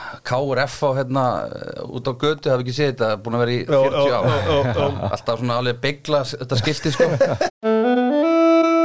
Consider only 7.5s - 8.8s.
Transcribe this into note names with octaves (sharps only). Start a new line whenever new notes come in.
A3
B3
B3
D4
E4
E4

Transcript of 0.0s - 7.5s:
KRF á hérna út á götu, hafi ekki séð þetta, búin að vera í 40 já, ár. já, já, já. alltaf svona alveg byggla þetta skilti sko.